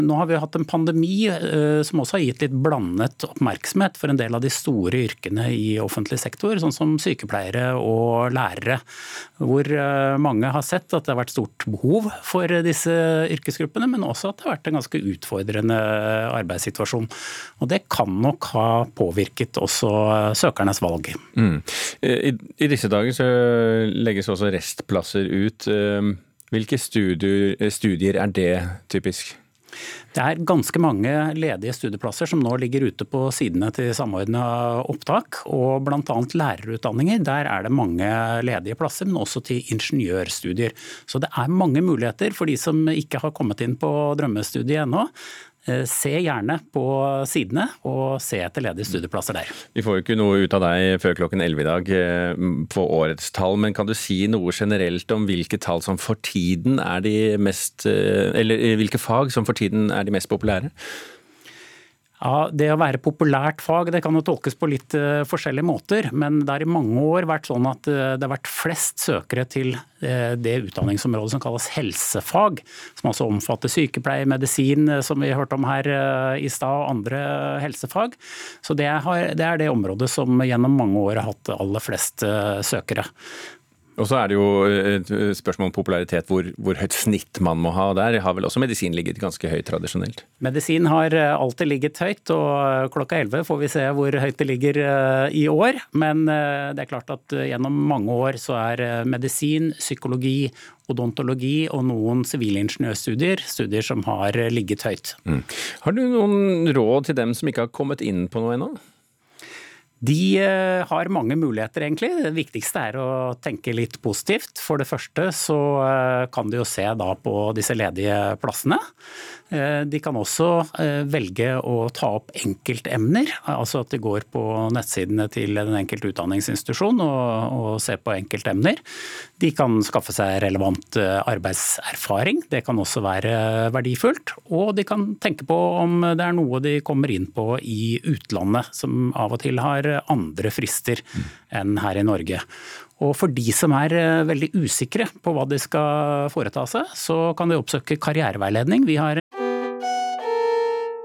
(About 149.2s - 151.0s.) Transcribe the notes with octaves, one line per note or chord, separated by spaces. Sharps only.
B3 G4
F#5
A4 A#4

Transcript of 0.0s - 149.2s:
nå har vi hatt en pandemi eh, som også har gitt litt blandet oppmerksomhet for en del av de store yrkene i offentlig sektor, sånn som sykepleiere og lærere. Hvor eh, mange har sett at det har vært stort behov for disse yrkesgruppene, men også at det har vært en ganske utfordrende arbeidssituasjon. Og det kan nok ha påvirket også søkernes valg. Mm. I, I, disse dager så legges også restplasser ut. Hvilke studier, studier er det typisk? Det er ganske mange ledige studieplasser som nå ligger ute på sidene til Samordna opptak. Og bl.a. lærerutdanninger. Der er det mange ledige plasser, men også til ingeniørstudier. Så det er mange muligheter for de som ikke har kommet inn på drømmestudiet ennå. Eh, se gjerne på sidene og se etter ledige studieplasser der. Vi får jo ikke noe ut av deg før klokken 11 i dag på eh, årets tall, men kan du si noe generelt om hvilke tall som for tiden er de mest eh, Eller hvilke fag som for tiden er de mest populære? Ja, Det å være populært fag det kan jo tolkes på litt uh, forskjellige måter. Men det har i mange år vært sånn at uh, det har vært flest søkere til uh, det utdanningsområdet som kalles helsefag. Som altså omfatter sykepleie, medisin, som vi hørte om her i stad, og andre helsefag. Så det, er det området som gjennom mange år har hatt aller flest søkere. Og så er det jo et spørsmål om popularitet, hvor, hvor, høyt snitt man må ha. Der har vel også medisin ligget ganske høyt tradisjonelt? Medisin har eh, alltid ligget høyt, og klokka 11 får vi se hvor høyt det ligger eh, i år. Men eh, det er klart at gjennom mange år så er medisin, psykologi, odontologi og noen sivilingeniørstudier studier som har ligget høyt. Mm. Har du noen råd til dem som ikke har kommet inn på noe ennå? De eh, har mange muligheter, egentlig. Det viktigste er å tenke litt positivt. For det første så eh, kan de jo se da på disse ledige plassene. Eh, de kan også velge å ta opp enkeltemner, altså at de går på nettsidene til den enkelte utdanningsinstitusjon og, og ser på enkeltemner. De kan skaffe seg relevant arbeidserfaring, det kan også være verdifullt. Og de kan tenke på om det er noe de kommer inn på i utlandet, som av og til har andre frister enn her i Norge. Og for de som er eh, veldig usikre på hva de skal foreta seg, så kan de oppsøke karriereveiledning. Vi har